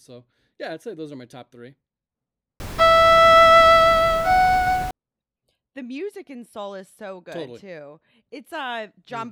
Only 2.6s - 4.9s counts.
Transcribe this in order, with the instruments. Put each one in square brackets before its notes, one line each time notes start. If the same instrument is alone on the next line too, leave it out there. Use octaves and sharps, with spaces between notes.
[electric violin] E5
F#5